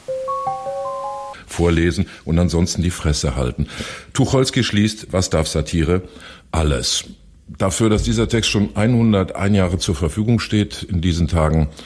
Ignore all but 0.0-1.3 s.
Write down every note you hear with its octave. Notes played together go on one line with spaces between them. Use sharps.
C5
C#6
G5
C#5
C6
G#5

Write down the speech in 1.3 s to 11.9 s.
vorlesen und ansonsten die Fresse halten. Tucholsky schließt, was darf Satire? Alles. Dafür, dass dieser Text schon 101 Jahre zur Verfügung steht, in diesen Tagen,